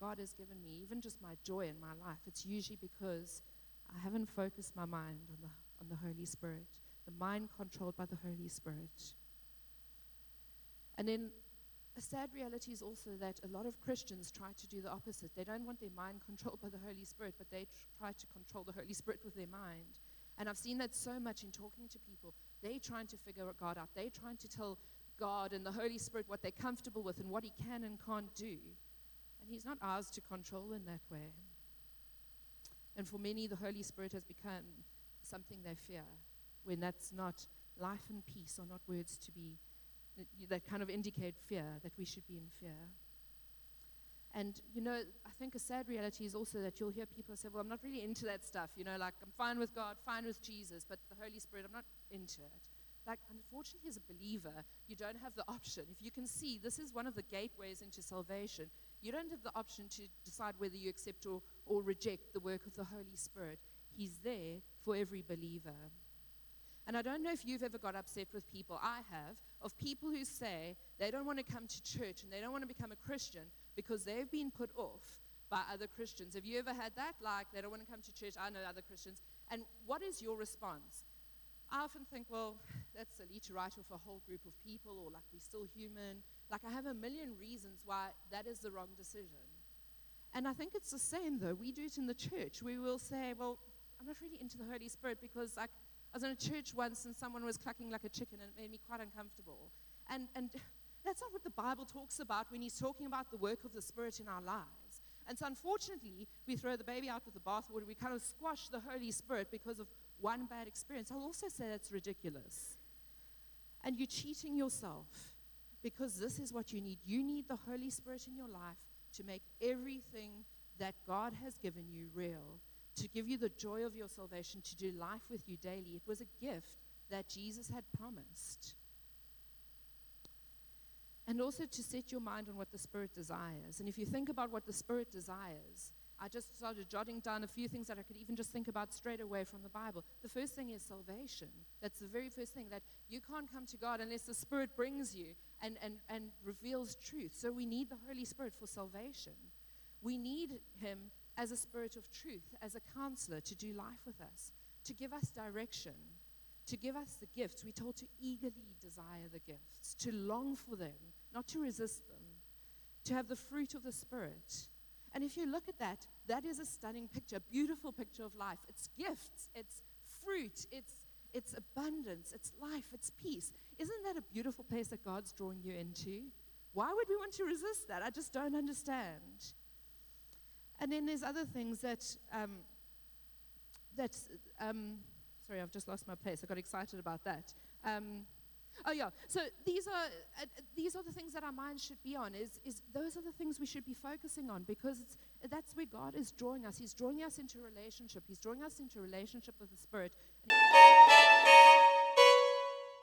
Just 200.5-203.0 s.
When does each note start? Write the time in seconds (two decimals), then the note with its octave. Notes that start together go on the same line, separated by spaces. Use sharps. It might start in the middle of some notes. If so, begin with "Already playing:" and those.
Already playing: A5
200.73 C#5 D#5 A#5
201.09 D5 E5 A5
201.45 C#5 D#5 A#5
202.17 B4 C#5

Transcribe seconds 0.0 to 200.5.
God has given me, even just my joy in my life, it's usually because I haven't focused my mind on the, on the Holy Spirit, the mind controlled by the Holy Spirit. And then a sad reality is also that a lot of Christians try to do the opposite. They don't want their mind controlled by the Holy Spirit, but they tr- try to control the Holy Spirit with their mind. And I've seen that so much in talking to people. They're trying to figure God out. They're trying to tell God and the Holy Spirit what they're comfortable with and what He can and can't do. And He's not ours to control in that way. And for many, the Holy Spirit has become something they fear, when that's not life and peace are not words to be that kind of indicate fear, that we should be in fear. And, you know, I think a sad reality is also that you'll hear people say, well, I'm not really into that stuff. You know, like, I'm fine with God, fine with Jesus, but the Holy Spirit, I'm not into it. Like, unfortunately, as a believer, you don't have the option. If you can see, this is one of the gateways into salvation. You don't have the option to decide whether you accept or, or reject the work of the Holy Spirit. He's there for every believer. And I don't know if you've ever got upset with people, I have, of people who say they don't want to come to church and they don't want to become a Christian because they've been put off by other Christians. Have you ever had that? Like, they don't want to come to church, I know other Christians. And what is your response? I often think, well, that's silly to write off a whole group of people, or like we're still human. Like, I have a million reasons why that is the wrong decision. And I think it's the same, though. We do it in the church. We will say, well, I'm not really into the Holy Spirit because, like, I was in a church once and someone was clucking like a chicken and it made me quite uncomfortable. And, and that's not what the Bible talks about when he's talking about the work of the Spirit in our lives. And so, unfortunately, we throw the baby out with the bathwater. We kind of squash the Holy Spirit because of one bad experience. I'll also say that's ridiculous. And you're cheating yourself because this is what you need. You need the Holy Spirit in your life to make everything that God has given you real to give you the joy of your salvation, to do life with you daily. It was a gift that Jesus had promised. And also to set your mind on what the Spirit desires. And if you think about what the Spirit desires, I just started jotting down a few things that I could even just think about straight away from the Bible. The first thing is salvation. That's the very first thing that you can't come to God unless the Spirit brings you and, and, and reveals truth. So we need the Holy Spirit for salvation. We need Him as a spirit of truth, as a counselor to do life with us, to give us direction, to give us the gifts. We're told to eagerly desire the gifts, to long for them, not to resist them, to have the fruit of the Spirit. And if you look at that, that is a stunning picture, a beautiful picture of life. It's gifts, it's fruit, it's, it's abundance, it's life, it's peace. Isn't that a beautiful place that God's drawing you into? Why would we want to resist that? I just don't understand. And then there's other things that, um, that um, sorry, I've just lost my place. I got excited about that. Um, oh yeah, so these are uh, these are the things that our minds should be on. Is is those are the things we should be focusing on because that's where God is drawing us. He's drawing us into relationship. He's drawing us into relationship with the Spirit, and